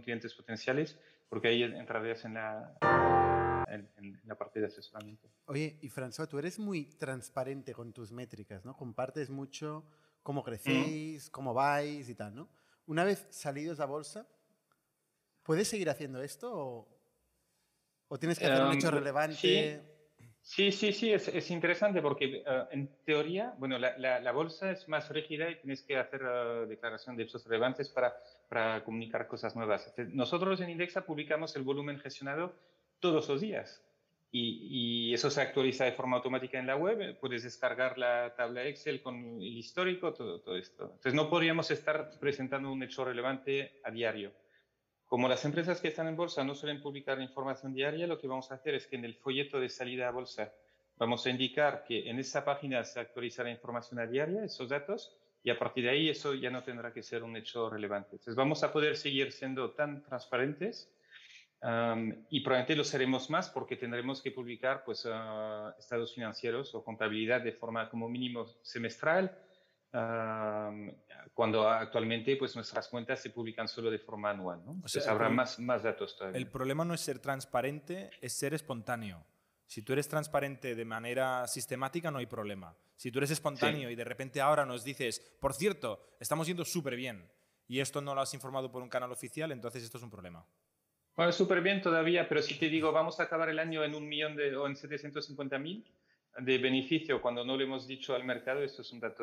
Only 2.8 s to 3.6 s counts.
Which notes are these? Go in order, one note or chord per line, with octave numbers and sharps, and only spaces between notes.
F2 C3 F3 C4 A#4 D5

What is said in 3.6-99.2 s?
en, en la parte de asesoramiento. Oye, y François, tú eres muy transparente con tus métricas, ¿no? Compartes mucho cómo crecéis, mm. cómo vais y tal, ¿no? Una vez salidos a bolsa, ¿puedes seguir haciendo esto o, o tienes que hacer um, un hecho relevante? Sí. Sí, sí, sí, es, es interesante porque uh, en teoría, bueno, la, la, la, bolsa es más rígida y tienes que hacer uh, declaración de hechos relevantes para, para comunicar cosas nuevas. Nosotros en Indexa publicamos el volumen gestionado todos los días y, y, eso se actualiza de forma automática en la web. Puedes descargar la tabla Excel con el histórico, todo, todo esto. Entonces no podríamos estar presentando un hecho relevante a diario. Como las empresas que están en bolsa no suelen publicar información diaria, lo que vamos a hacer es que en el folleto de salida a bolsa vamos a indicar que en esa página se actualiza la información a diaria, esos datos, y a partir de ahí eso ya no tendrá que ser un hecho relevante. Entonces vamos a poder seguir siendo tan transparentes um, y probablemente lo seremos más porque tendremos que publicar pues, uh, estados financieros o contabilidad de forma como mínimo semestral, cuando actualmente pues nuestras cuentas se publican solo de forma anual. ¿no? O sea, Entonces habrá más, más datos todavía. El problema no es ser transparente, es ser espontáneo. Si tú eres transparente de manera sistemática, no hay problema. Si tú eres espontáneo sí. y de repente ahora nos dices, por cierto, estamos yendo súper bien y esto no lo has informado por un canal oficial, entonces esto es un problema. Bueno, súper bien todavía, pero si te digo, vamos a acabar el año en un millón de, o en 750 mil, de beneficio cuando no lo hemos dicho al mercado, esto es un dato